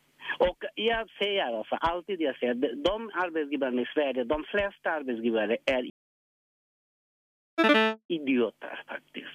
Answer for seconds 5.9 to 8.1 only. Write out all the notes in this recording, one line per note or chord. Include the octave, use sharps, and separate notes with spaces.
E4
A3
D4
A3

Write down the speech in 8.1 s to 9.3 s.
idioter faktiskt.